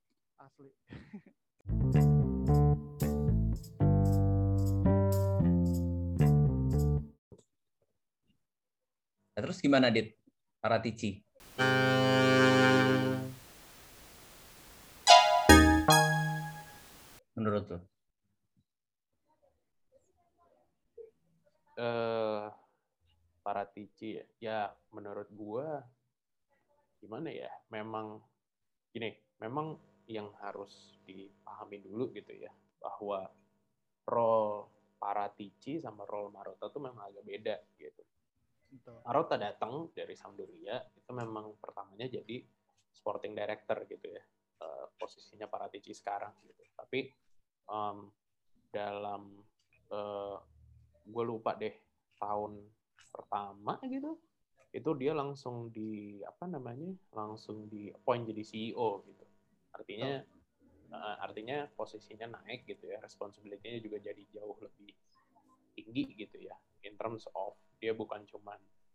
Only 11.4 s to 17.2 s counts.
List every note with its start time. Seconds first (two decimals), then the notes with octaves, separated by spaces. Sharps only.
11.59 G#2 C3
15.07 D#5 F5 F#5 G#5 B5
15.49 A1 D#2 D#4 G#5 G#6 A6
15.88 D#3 G#5 G#6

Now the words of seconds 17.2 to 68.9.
menurut lo? uh, Paratici ya, ya menurut gua gimana ya? Memang gini, memang yang harus dipahami dulu gitu ya bahwa role Paratici sama role Marotta tuh memang agak beda gitu. Marotta datang dari Sampdoria itu memang pertamanya jadi sporting director gitu ya uh, posisinya Paratici sekarang gitu. Tapi um, dalam uh, gue lupa deh tahun pertama gitu itu dia langsung di apa namanya langsung di appoint jadi CEO gitu artinya oh. uh, artinya posisinya naik gitu ya responsibility-nya juga jadi jauh lebih tinggi gitu ya in terms of dia bukan cuman